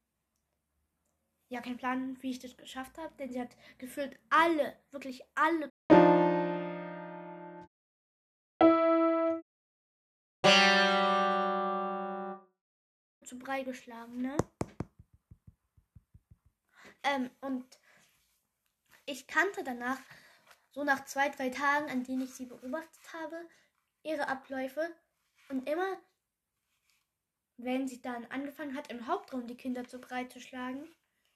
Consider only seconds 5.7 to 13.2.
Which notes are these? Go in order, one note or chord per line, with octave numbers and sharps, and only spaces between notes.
F3 D4 D#4
E4
F#3 G3